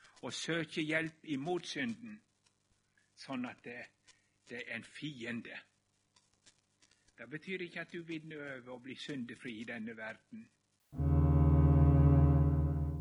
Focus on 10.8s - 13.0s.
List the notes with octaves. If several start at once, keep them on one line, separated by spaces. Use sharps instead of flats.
D#2 C#3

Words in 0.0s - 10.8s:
og søke hjelp imot synden, sånn at det, det er en fiende. Det betyr ikke at du vinner over å bli syndefri i denne verden,